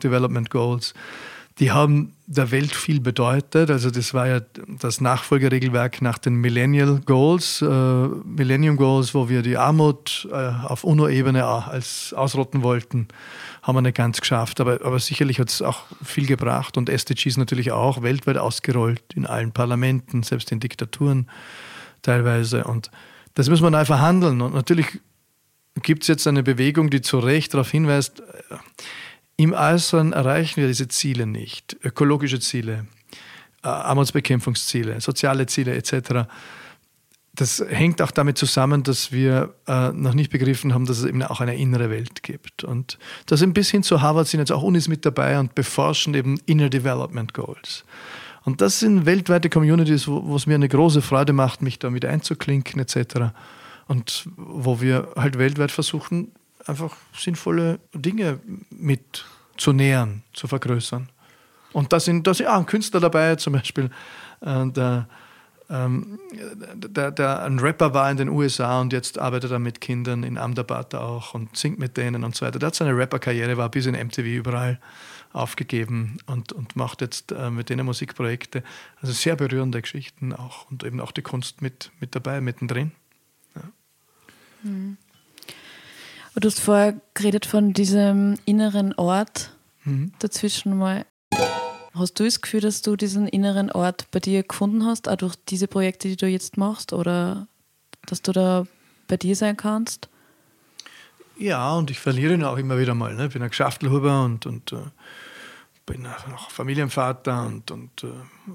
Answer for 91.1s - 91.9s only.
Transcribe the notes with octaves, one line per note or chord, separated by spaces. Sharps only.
B4 E5 G5 G#5 A#5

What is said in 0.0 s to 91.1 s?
Development Goals die haben der Welt viel bedeutet. Also das war ja das Nachfolgeregelwerk nach den Millennial Goals, äh, Millennium Goals, wo wir die Armut äh, auf UNO-Ebene als ausrotten wollten, haben wir nicht ganz geschafft. Aber, aber sicherlich hat es auch viel gebracht und SDGs natürlich auch weltweit ausgerollt, in allen Parlamenten, selbst in Diktaturen teilweise. Und das müssen wir neu verhandeln. Und natürlich gibt es jetzt eine Bewegung, die zu Recht darauf hinweist, äh, im Äußeren erreichen wir diese Ziele nicht. Ökologische Ziele, äh, Armutsbekämpfungsziele, soziale Ziele etc. Das hängt auch damit zusammen, dass wir äh, noch nicht begriffen haben, dass es eben auch eine innere Welt gibt. Und das ein bisschen zu Harvard sind jetzt auch Unis mit dabei und beforschen eben Inner Development Goals. Und das sind weltweite Communities, wo, wo es mir eine große Freude macht, mich da mit einzuklinken etc. Und wo wir halt weltweit versuchen, einfach sinnvolle Dinge mit zu nähern, zu vergrößern. Und da sind, da sind auch Künstler dabei, zum Beispiel äh, der, ähm, der, der, ein Rapper war in den USA und jetzt arbeitet er mit Kindern in Ahmedabad auch und singt mit denen und so weiter. Der hat seine Rapper-Karriere, war bis in MTV überall aufgegeben und, und macht jetzt äh, mit denen Musikprojekte. Also sehr berührende Geschichten auch und eben auch die Kunst mit, mit dabei, mittendrin. Ja. Mhm. Du hast vorher geredet von diesem inneren Ort mhm. dazwischen mal.